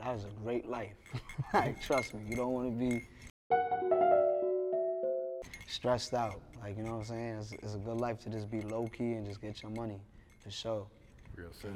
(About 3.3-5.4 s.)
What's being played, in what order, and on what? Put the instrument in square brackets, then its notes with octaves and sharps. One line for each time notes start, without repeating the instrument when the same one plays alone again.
[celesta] A#4 [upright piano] F#5
[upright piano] F#5
[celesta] F#4
[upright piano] E5
F5
[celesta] D5 [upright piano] E5
[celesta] F#4
E5
C5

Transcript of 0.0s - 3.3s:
That was a great life. like, trust me, you don't want to be